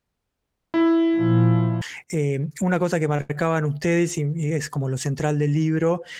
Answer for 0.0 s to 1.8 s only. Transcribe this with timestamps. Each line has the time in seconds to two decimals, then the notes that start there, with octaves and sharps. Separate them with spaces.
0.74 E4
1.15 A#2 F3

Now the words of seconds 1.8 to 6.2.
Eh, una cosa que marcaban ustedes, y es como lo central del libro,